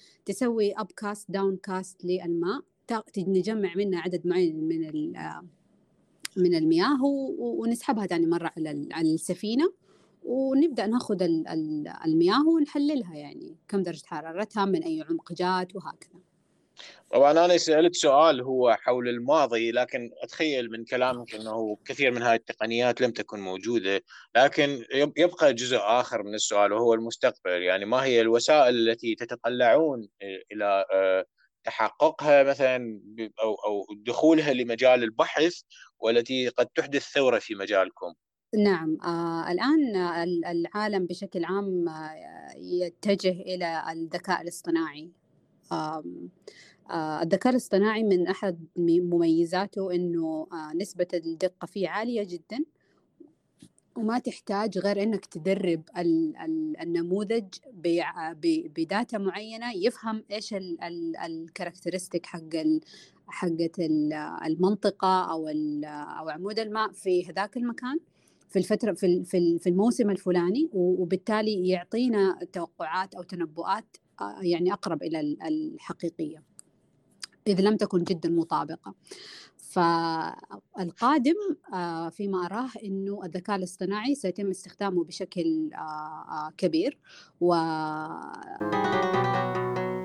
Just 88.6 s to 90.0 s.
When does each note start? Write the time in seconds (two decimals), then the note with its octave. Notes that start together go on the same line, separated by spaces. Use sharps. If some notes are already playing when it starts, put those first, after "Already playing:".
Already playing: G#2 E3 C5 F5
88.72 G3 G#4
88.84 F#4
88.92 F#3 G4
89.02 F#4
89.13 B2 G4
89.24 G4
89.33 F#3 F#4
89.55 B2
89.76 F#3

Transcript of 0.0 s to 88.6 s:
تسوي up cast down cast للماء. نجمع منها عدد معين من من المياه ونسحبها ثاني مرة على السفينة ونبدأ ناخذ المياه ونحللها يعني كم درجة حرارتها من أي عمق جات وهكذا. طبعا أنا سألت سؤال هو حول الماضي لكن أتخيل من كلامك إنه كثير من هذه التقنيات لم تكن موجودة. لكن يبقى جزء آخر من السؤال وهو المستقبل. يعني ما هي الوسائل التي تتطلعون إلى آه، تحققها مثلا أو أو دخولها لمجال البحث والتي قد تحدث ثورة في مجالكم. نعم. آه الآن العالم بشكل عام آه يتجه إلى الذكاء الاصطناعي. آه آه الذكاء الاصطناعي من أحد مميزاته أنه آه نسبة الدقة فيه عالية جدا. وما تحتاج غير إنك تدرب النموذج بداتا معينة يفهم إيش الكاركترستيك حق حقة المنطقة أو أو عمود الماء في هذاك المكان في الفترة في في الموسم الفلاني وبالتالي يعطينا توقعات أو تنبؤات آه، يعني أقرب إلى الحقيقية. إذا لم تكن جدا مطابقة. فالقادم آه، فيما أراه أنه الذكاء الاصطناعي سيتم استخدامه بشكل آه، كبير. وقمت